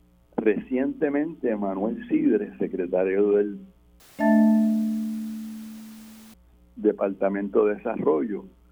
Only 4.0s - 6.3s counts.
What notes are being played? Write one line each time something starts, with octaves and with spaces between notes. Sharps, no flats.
A3 D4 D#5 E5 A5 A6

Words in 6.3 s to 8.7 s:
Departamento de Desarrollo,